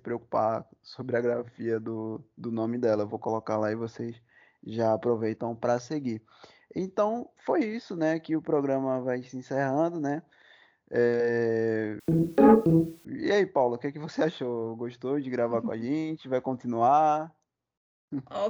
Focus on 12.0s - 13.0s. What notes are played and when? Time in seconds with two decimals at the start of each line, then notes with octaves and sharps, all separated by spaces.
12.08 E3
12.38 A3 C#4 G#4
12.66 E3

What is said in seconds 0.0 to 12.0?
preocupar sobre a grafia do, do nome dela. Eu vou colocar lá e vocês já aproveitam para seguir. Então foi isso, né? Que o programa vai se encerrando, né? É...